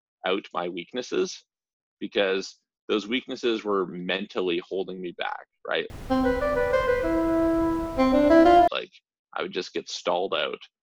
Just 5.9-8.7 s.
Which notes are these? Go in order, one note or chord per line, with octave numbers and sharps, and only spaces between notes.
C4
B4
D5
B4
C5
B4
E4
C4
D4
E4
F4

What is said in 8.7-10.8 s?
Like, I would just get stalled out